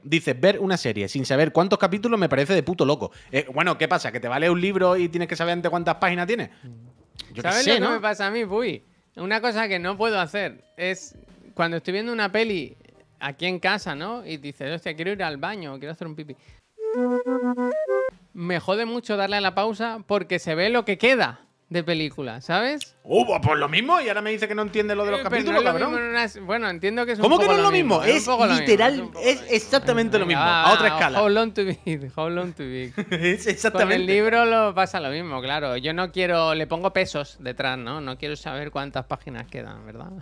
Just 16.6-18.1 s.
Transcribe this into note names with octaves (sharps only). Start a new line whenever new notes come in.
A4
B3 B4
B4
C4 B4
B3
B3 B4
D#5
G4 C5